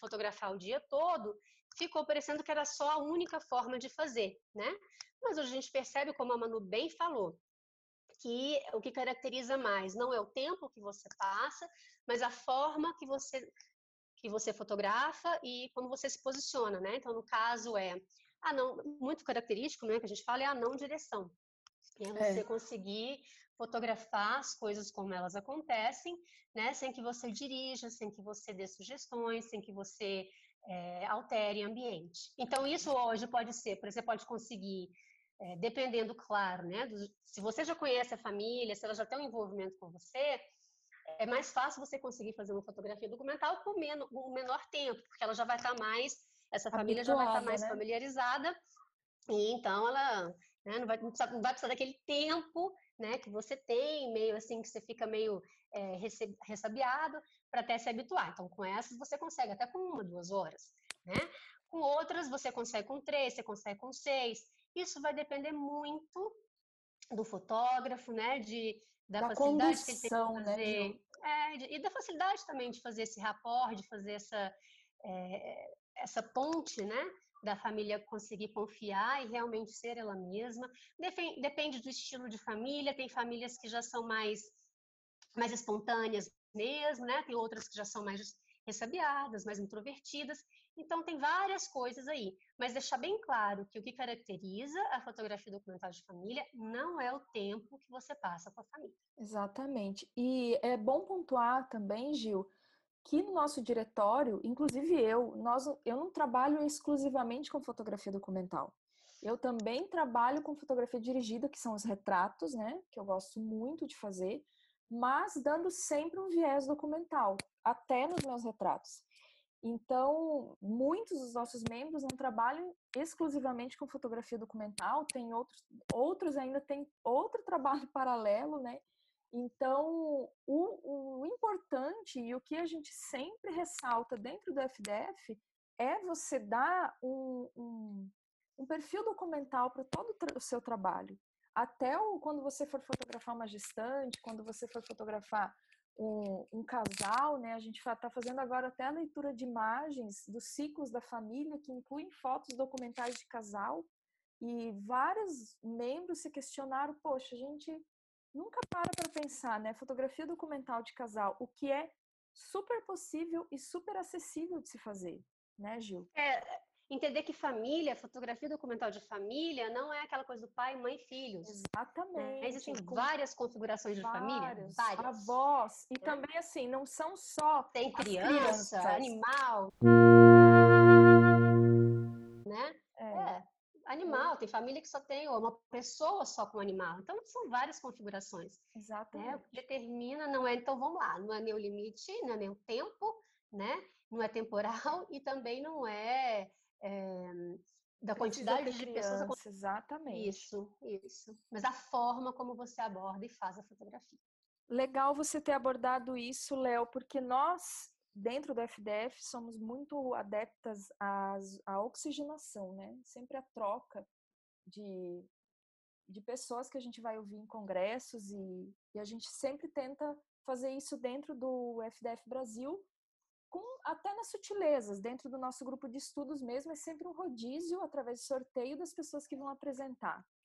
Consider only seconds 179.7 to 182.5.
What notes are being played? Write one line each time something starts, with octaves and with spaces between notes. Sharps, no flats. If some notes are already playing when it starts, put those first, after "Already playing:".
A#2 A#3 F4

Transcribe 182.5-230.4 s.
né? É. é. Animal, tem família que só tem uma pessoa só com animal. Então, são várias configurações. Exatamente. Né? O que determina não é, então vamos lá, não é nem o limite, não é nem o tempo, né? Não é temporal e também não é, é da quantidade de criança, pessoas. Exatamente. Isso, isso. Mas a forma como você aborda e faz a fotografia. Legal você ter abordado isso, Léo, porque nós, dentro do FDF, somos muito adeptas às, à oxigenação, né? Sempre a troca de, de pessoas que a gente vai ouvir em congressos e, e a gente sempre tenta fazer isso dentro do FDF Brasil com até nas sutilezas, dentro do nosso grupo de estudos mesmo, é sempre um rodízio através de sorteio das pessoas que vão apresentar.